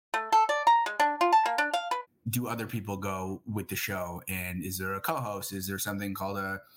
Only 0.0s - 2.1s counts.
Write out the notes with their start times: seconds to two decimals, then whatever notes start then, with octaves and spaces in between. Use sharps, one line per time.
0.14 A3
0.32 A4
0.49 D5
0.67 A#5
0.86 G#3
1.00 D4
1.21 F4
1.32 A5
1.46 A#3
1.58 D4
1.74 F5
1.91 B4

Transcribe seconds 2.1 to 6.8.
do other people go with the show? And is there a co-host? Is there something called a,